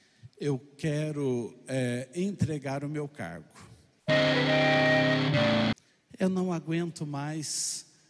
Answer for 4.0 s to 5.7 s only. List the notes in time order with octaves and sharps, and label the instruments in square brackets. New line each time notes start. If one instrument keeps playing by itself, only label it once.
[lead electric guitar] D3 C4 [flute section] D#5
[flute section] B4
D#5 G5
[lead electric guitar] A2 C#3 [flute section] D5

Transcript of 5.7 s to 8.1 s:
Eu não aguento mais